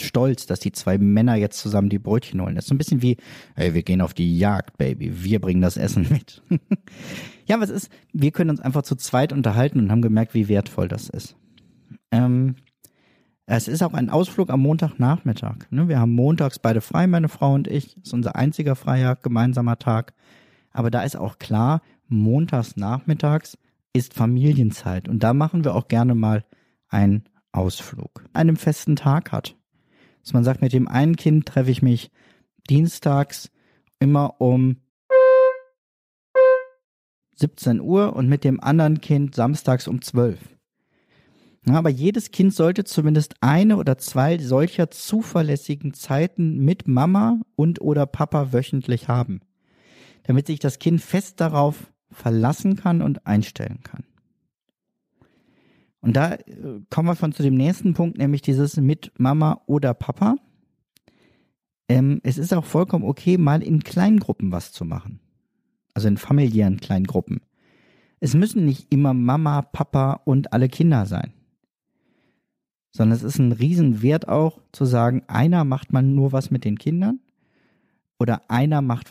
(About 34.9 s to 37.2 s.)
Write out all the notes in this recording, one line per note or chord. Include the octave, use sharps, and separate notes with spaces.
C5
C5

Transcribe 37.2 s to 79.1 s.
17 Uhr und mit dem anderen Kind samstags um 12. Aber jedes Kind sollte zumindest eine oder zwei solcher zuverlässigen Zeiten mit Mama und oder Papa wöchentlich haben, damit sich das Kind fest darauf verlassen kann und einstellen kann. Und da äh, kommen wir schon zu dem nächsten Punkt, nämlich dieses mit Mama oder Papa. Ähm, es ist auch vollkommen okay, mal in Kleingruppen was zu machen. Also in familiären Kleingruppen. Es müssen nicht immer Mama, Papa und alle Kinder sein. Sondern es ist ein Riesenwert auch zu sagen, einer macht man nur was mit den Kindern oder einer macht